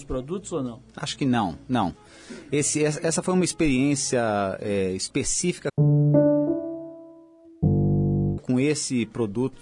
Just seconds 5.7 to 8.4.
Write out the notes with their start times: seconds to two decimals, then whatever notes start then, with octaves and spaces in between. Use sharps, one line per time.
5.78 D3
6.14 D4
6.47 E4
7.62 G1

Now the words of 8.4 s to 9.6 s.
com esse produto